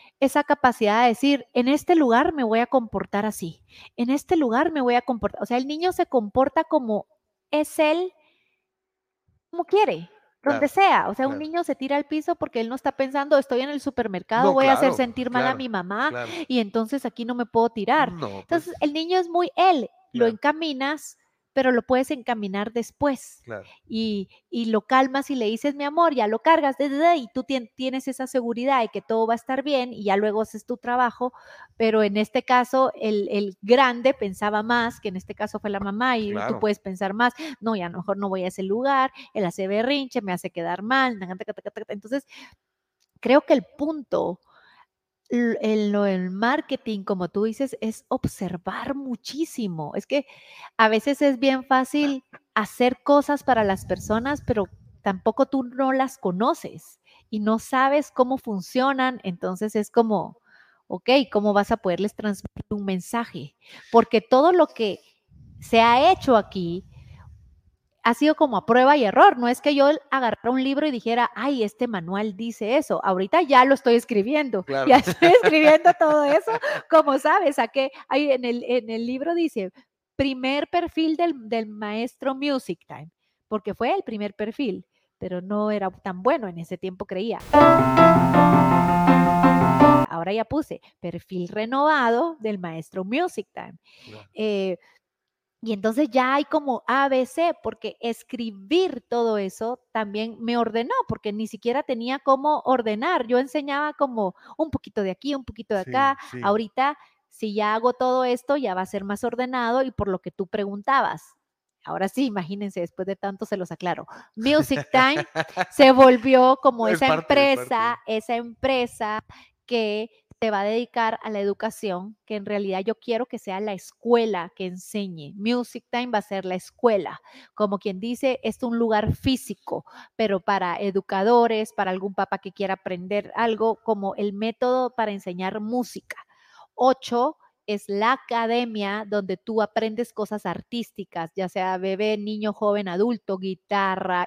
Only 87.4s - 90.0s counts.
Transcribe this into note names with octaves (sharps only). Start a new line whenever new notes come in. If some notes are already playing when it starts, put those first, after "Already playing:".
D4
C3 E4
C3
F3 E4
C3
F3 D4
C3
F3
F3
F3 C4
F3
F3 C4
C3
C3 D4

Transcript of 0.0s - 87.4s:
esa capacidad de decir, en este lugar me voy a comportar así, en este lugar me voy a comportar, o sea, el niño se comporta como es él como quiere, donde sea. O sea, un niño se tira al piso porque él no está pensando, estoy en el supermercado, voy a hacer sentir mal a mi mamá y entonces aquí no me puedo tirar. Pues entonces, el niño es muy él, lo encaminas pero lo puedes encaminar después. Y, lo calmas y le dices, mi amor, ya lo cargas, y tú tienes esa seguridad de que todo va a estar bien y ya luego haces tu trabajo, pero en este caso el, grande pensaba más, que en este caso fue la mamá, y tú puedes pensar más, no, ya a lo mejor no voy a ese lugar, él hace berrinche, me hace quedar mal, entonces creo que el punto el, el marketing, como tú dices, es observar muchísimo. Es que a veces es bien fácil hacer cosas para las personas, pero tampoco tú no las conoces y no sabes cómo funcionan. Entonces es como, ok, ¿cómo vas a poderles transmitir un mensaje? Porque todo lo que se ha hecho aquí ha sido como a prueba y error. No es que yo agarrara un libro y dijera, ay, este manual dice eso. Ahorita ya lo estoy escribiendo. Ya estoy escribiendo todo eso. Como sabes, a que en el, en el libro dice, primer perfil del, del maestro Music Time porque fue el primer perfil, pero no era tan bueno en ese tiempo, creía.